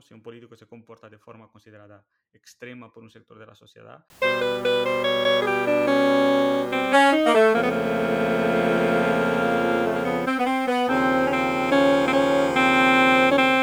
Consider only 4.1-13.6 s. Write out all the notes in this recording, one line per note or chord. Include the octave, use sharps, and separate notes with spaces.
B2 G3 C5
B4
B4
C5
C#5
C#5
G#4
G4
D4
C#4
C4
C#4
D#4
A#3
A3
F2 C#3 F3 A3 A#3
B3
A#3
A3
A#3
B3
C4
B3
C4
B3
D#2 C#3 F3 C4
C#4
C4
C#4
C4
C#4
C4
C#4
C4